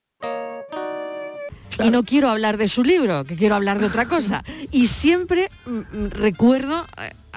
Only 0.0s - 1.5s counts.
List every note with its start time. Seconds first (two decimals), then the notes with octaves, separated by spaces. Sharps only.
0.23 A#3 C#5 D#5
0.72 D#4 F#4 D5